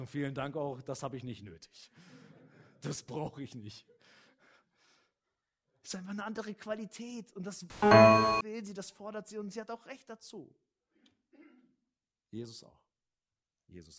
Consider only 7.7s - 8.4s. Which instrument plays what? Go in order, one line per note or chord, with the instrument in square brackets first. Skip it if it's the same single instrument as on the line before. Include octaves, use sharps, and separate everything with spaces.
[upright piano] G#3
[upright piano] A2 A3 [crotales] C#6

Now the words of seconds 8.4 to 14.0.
will sie, das fordert sie und sie hat auch recht dazu. Jesus auch. Jesus